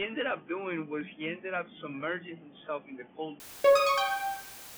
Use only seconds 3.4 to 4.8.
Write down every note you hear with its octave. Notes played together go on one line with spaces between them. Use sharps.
C#5
D#6
C#6
G5